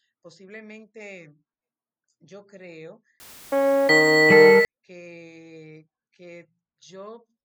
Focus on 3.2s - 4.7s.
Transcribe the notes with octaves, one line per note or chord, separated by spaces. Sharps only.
C#4
D#3 B6
G3 A4 A#4